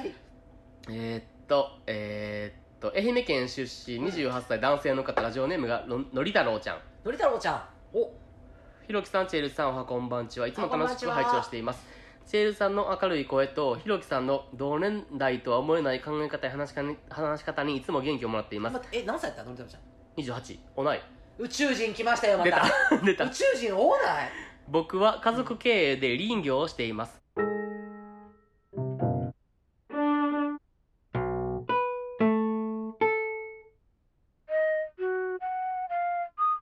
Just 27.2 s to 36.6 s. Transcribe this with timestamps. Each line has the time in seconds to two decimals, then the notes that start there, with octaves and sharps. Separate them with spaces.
27.36 G#3 G#4 A4 E6 A#6
28.73 C3 G3
28.99 F#1 B2 F5
29.94 D4
31.15 B1
31.69 B4
32.20 A3
33.01 A4
34.49 D#5
34.99 F#4
35.41 F#5
35.89 F5
36.39 D#6